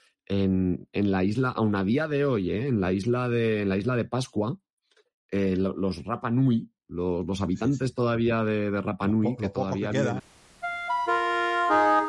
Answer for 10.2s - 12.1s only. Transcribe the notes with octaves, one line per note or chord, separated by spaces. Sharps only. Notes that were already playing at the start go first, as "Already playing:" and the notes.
F5
B5
F4 A#4
D#4 G#4